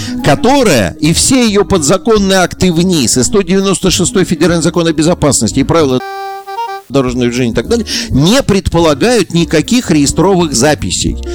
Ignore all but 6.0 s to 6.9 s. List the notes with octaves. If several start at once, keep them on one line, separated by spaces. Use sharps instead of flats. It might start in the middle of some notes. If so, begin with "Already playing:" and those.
Already playing: G4
G4
A#4
G4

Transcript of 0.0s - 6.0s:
которая и все ее подзаконные акты вниз, и 196 федеральный закон о безопасности, и правила